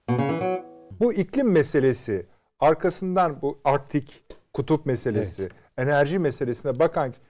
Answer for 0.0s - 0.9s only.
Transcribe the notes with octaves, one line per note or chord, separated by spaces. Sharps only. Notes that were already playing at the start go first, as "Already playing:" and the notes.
B2
C#3
E3
F#3